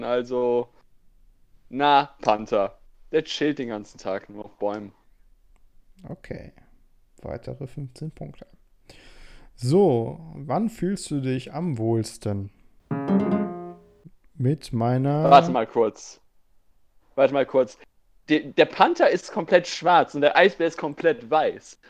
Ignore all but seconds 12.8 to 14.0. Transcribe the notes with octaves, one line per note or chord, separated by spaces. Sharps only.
C#3
F2 G3
G#3
F3
G#3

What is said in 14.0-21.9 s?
Mit meiner. Warte mal kurz. Warte mal kurz. Der, der Panther ist komplett schwarz und der Eisbär ist komplett weiß.